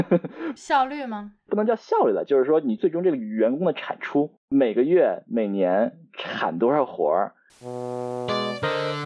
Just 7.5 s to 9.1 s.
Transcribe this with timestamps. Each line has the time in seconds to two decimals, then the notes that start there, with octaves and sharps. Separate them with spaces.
7.63 B2
8.29 G#3 D5
8.63 D3 A#4 C5 D#5